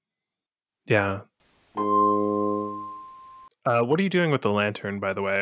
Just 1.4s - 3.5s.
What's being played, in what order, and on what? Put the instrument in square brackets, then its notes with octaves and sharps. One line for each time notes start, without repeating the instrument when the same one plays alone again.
[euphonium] G#2 [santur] C6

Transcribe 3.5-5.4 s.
Uh, what are you doing with the lantern, by the way?